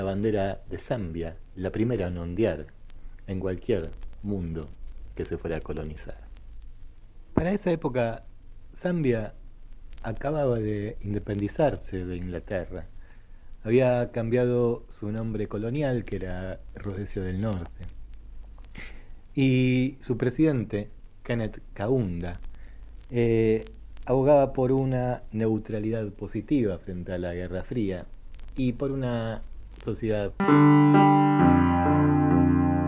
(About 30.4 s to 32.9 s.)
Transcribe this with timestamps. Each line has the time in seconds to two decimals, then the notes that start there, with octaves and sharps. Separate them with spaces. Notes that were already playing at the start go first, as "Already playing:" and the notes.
Already playing: G3
30.48 D3
30.94 G3
31.39 F2
31.85 D3
32.30 F2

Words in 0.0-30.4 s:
bandera de Zambia la primera en ondear en cualquier mundo que se fuera a colonizar. Para esa época, Zambia acababa de independizarse de Inglaterra. Había cambiado su nombre colonial, que era Rhodesia del Norte. Y su presidente, Kenneth Kaunda, eh, abogaba por una neutralidad positiva frente a la Guerra Fría y por una sociedad